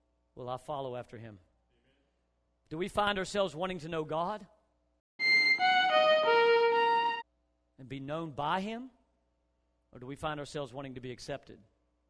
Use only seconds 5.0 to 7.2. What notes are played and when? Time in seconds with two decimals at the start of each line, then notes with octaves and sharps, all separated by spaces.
5.21 C7
5.61 F#5
5.92 D#5
6.26 A#4
6.73 A#5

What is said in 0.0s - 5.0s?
Will I follow after Him? Do we find ourselves wanting to know God